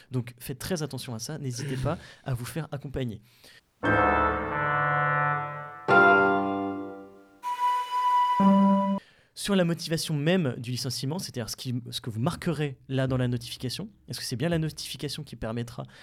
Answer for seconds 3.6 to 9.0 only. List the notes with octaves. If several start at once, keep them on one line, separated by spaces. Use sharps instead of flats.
A1 D2 G#2 A4 G6
D3
G2 G3 F4 F5
B5
G3